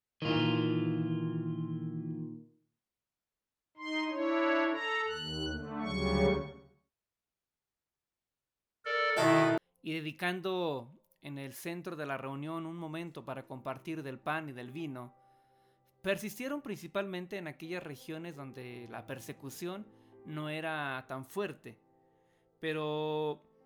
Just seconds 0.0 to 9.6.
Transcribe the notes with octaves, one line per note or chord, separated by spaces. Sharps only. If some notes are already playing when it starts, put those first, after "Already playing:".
A#2 D#3 E3 F4
D#4 C6
D4 E4 C#5
A4 A#5
D#2 F#6
D3 A3
D2 C#3 F#3 G3 C#6
A4 A#4 D5
B2 D#3 D#4 E4 A4